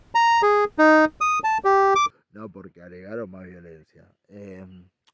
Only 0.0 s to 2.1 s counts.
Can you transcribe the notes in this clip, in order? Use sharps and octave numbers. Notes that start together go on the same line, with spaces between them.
A#5
G#4
D#4
D#6
A5
G4
D6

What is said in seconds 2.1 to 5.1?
No, porque alegaron más violencia. Eh,